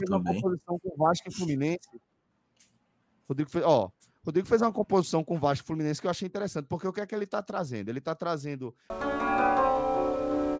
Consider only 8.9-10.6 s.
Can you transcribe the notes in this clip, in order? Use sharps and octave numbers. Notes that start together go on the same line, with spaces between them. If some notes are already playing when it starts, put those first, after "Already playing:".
Already playing: F#3 A3
D3 C#4
G3 A#3
G3 B3
D3 C4
D3
F#3
D3
D3